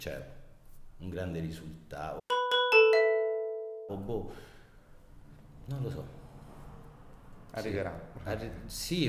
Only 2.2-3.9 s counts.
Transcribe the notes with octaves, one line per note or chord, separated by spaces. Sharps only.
B4 B5
B4 B5
A4 A5
E5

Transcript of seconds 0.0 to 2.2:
cioè un grande risultato,